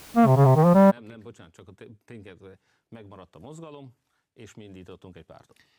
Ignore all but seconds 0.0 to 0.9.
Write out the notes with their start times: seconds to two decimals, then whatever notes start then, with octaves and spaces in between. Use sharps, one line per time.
0.16 A#3
0.26 C3
0.36 C#3
0.45 C3
0.56 D#3
0.65 F3
0.75 G3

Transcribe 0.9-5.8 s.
nem, akik... nem, bocsánat, csak a tényleg megmaradt a mozgalom, és mi indítottunk egy pártot.